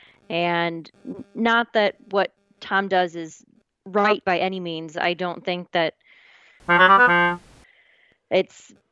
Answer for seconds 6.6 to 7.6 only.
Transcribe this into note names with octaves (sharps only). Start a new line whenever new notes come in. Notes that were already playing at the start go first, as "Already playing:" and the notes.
F3
F#3
G3
B3
F3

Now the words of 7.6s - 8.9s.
it's